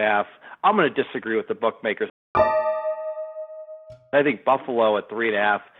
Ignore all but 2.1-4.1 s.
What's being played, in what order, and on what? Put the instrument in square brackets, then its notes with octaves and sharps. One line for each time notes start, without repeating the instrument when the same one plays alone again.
[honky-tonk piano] D#5 A5 D6